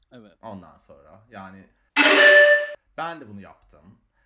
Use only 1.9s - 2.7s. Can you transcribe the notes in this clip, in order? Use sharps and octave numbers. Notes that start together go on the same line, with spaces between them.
D4
D#5
G4
D5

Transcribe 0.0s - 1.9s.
Evet. Ondan sonra yani